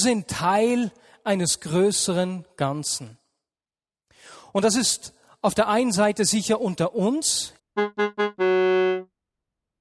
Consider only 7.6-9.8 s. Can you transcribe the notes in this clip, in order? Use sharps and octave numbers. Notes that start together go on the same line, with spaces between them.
G#3
G#3
G#3
F#3